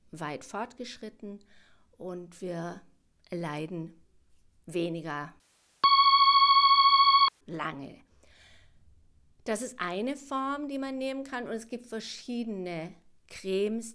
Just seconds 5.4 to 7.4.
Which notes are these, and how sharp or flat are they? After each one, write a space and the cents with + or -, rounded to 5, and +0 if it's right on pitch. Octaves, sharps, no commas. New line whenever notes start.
C#6 +0